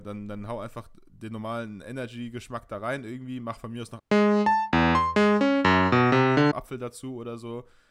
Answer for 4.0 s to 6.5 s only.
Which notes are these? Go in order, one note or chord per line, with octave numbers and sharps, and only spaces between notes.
G#3
A5
E2
C6
G#3
C#4
F#2
B2
C3
D3